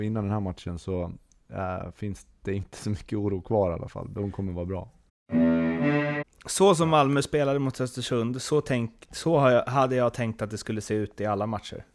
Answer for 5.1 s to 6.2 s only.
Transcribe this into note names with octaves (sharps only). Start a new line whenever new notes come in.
E2
D3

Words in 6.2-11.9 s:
Så som Malmö spelade mot Östersund, så, tänk, så jag, hade jag tänkt att det skulle se ut i alla matcher.